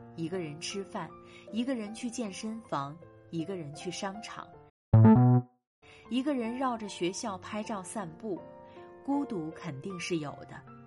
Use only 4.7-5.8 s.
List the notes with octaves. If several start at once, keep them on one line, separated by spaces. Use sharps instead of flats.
A2
A3
B2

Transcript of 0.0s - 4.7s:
一个人吃饭，一个人去健身房，一个人去商场，